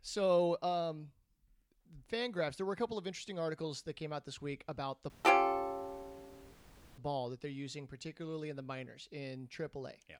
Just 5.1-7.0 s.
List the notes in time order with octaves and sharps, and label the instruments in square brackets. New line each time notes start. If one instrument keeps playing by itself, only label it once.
[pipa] C#4 F4 G4 A4